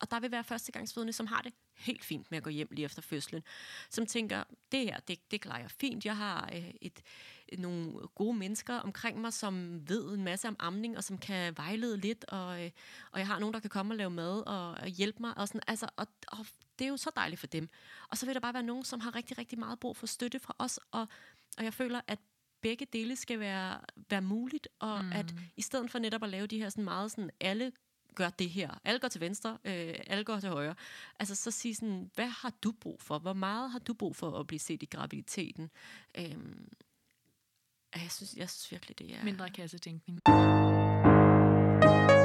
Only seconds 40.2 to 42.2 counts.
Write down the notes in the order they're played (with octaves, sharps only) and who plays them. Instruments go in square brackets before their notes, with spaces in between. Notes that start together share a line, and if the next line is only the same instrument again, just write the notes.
[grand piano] G#1 G#2 D#3 G#3 [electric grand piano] A5
[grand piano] G#1 G#2 D#3 G#3
[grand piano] G#1 G#2 D#3 G#3 [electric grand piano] D#5
[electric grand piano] C#5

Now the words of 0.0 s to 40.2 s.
Og der vil være førstegangsfødende, som har det helt fint med at gå hjem lige efter fødslen. Som tænker, det her, det, det klarer jeg fint. Jeg har øh, et, nogle gode mennesker omkring mig, som ved en masse om amning, og som kan vejlede lidt. Og, øh, og jeg har nogen, der kan komme og lave mad og, og hjælpe mig. Og, sådan, altså, og, og det er jo så dejligt for dem. Og så vil der bare være nogen, som har rigtig, rigtig meget brug for støtte fra os. Og, og jeg føler, at begge dele skal være, være muligt, og mm. at i stedet for netop at lave de her sådan meget sådan, alle gør det her. Alle går til venstre, øh, alle går til højre. Altså så sige sådan, hvad har du brug for? Hvor meget har du brug for at blive set i graviditeten? Øhm, jeg synes, jeg synes virkelig, det er... Mindre kassetænkning.